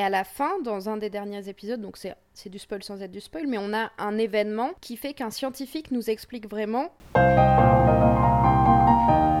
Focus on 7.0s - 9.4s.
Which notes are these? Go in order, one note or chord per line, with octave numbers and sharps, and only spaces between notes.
C2 C5 F5
C2 D#5 G5
A#2 C5 F5
C5
C2
A#4 D#5
A#3 A#4 D#5
C6
C2 F5 A#5
C2 G5 C6
A#3 G5 C6
C6
A#3 F5 A#5
D#2 D#5 G5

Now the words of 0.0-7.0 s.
à la fin, dans un des derniers épisodes, donc c'est du spoil sans être du spoil, mais on a un événement qui fait qu'un scientifique nous explique vraiment